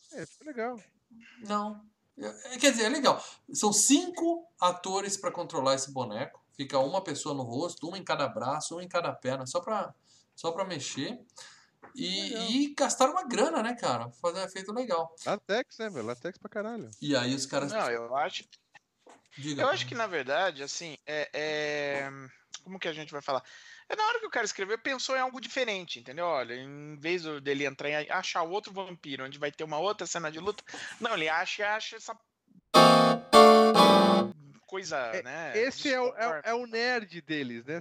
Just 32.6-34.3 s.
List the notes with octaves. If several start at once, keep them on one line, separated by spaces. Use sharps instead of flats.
E3 A#3 C4 F#4 A4 D#5
A3 D4 F#4 F5
A#1 A2 G3 C#4 B4